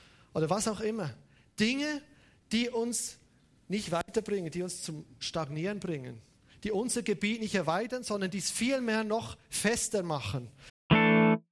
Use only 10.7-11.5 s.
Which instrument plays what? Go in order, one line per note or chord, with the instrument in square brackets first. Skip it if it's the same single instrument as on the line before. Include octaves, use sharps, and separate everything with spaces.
[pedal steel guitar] E3 A3 D4 A4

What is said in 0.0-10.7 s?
Oder was auch immer. Dinge, die uns nicht weiterbringen, die uns zum Stagnieren bringen, die unser Gebiet nicht erweitern, sondern dies vielmehr noch fester machen,